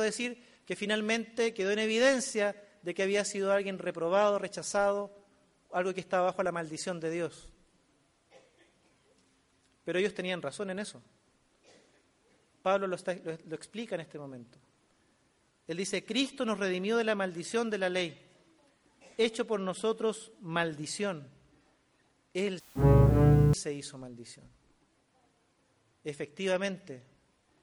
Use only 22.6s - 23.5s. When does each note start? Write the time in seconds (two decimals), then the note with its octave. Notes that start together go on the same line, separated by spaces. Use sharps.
22.78 C2 A#2 C#3
23.13 D3